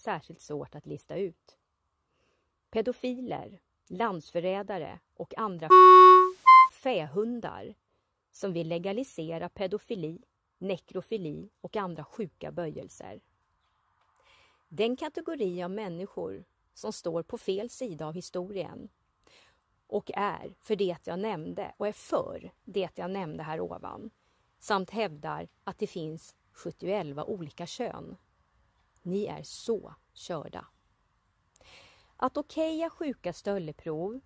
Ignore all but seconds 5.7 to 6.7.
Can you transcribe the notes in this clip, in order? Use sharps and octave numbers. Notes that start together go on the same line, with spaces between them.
F#4
C6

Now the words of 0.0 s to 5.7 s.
särskilt svårt att lista ut. Pedofiler, landsförrädare och andra